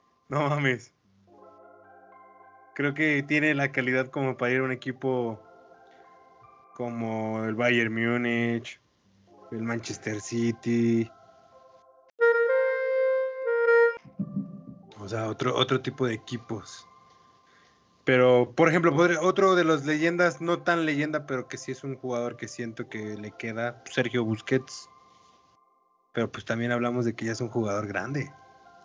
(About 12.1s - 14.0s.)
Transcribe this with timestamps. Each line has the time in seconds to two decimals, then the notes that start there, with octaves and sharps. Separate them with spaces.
12.21 A#4
12.34 A#4
12.49 C5
13.46 A#4
13.67 A#4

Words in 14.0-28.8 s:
O sea, otro, otro tipo de equipos. Pero, por ejemplo, otro de los leyendas, no tan leyenda, pero que sí es un jugador que siento que le queda, Sergio Busquets. Pero pues también hablamos de que ya es un jugador grande.